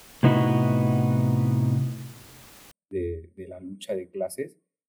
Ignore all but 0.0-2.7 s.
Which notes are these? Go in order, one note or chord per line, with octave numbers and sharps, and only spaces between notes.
A2 C3 B3 D#4 E4 F#4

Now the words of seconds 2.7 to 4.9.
de, de, la lucha de clases